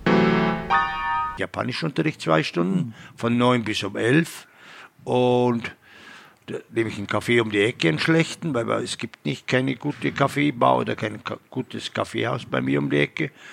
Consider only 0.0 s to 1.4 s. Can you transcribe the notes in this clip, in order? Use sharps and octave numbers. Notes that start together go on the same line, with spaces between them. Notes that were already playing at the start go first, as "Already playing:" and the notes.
C3 E3 F#3 A3
G5 A#5 C#6 D#6 F#6 A6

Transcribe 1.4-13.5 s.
Japanischunterricht, zwei Stunden, von neun bis um elf. Und da nehme ich einen Kaffee um die Ecke, einen schlechten, weil es gibt nicht keine gute Kaffeebar oder kein gutes Kaffeehaus bei mir um die Ecke.